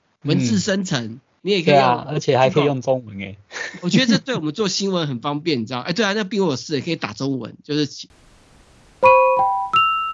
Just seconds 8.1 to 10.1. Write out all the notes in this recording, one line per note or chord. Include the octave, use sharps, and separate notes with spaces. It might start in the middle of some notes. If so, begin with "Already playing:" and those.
C5 B5 C#6 D#7
G5 B5
E6 F7